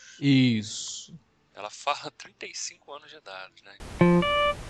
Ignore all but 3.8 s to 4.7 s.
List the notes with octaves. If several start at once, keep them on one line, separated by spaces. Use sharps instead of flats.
F3
D5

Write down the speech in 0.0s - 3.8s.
Isso. Ela fala 35 anos de idade, né?